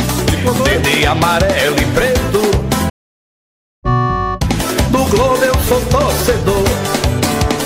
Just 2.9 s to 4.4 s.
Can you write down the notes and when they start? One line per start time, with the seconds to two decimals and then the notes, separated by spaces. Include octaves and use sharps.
3.85 B2 D3 F#4 D5
4.09 G#1 F#2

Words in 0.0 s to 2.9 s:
Verde, amarelo e preto.